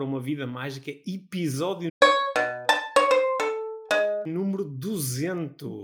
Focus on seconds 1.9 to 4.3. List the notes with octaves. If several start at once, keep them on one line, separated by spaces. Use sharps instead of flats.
C#5
B2
A5
C#5
C5
A4
G#3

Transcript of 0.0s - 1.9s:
uma Vida Mágica, episódio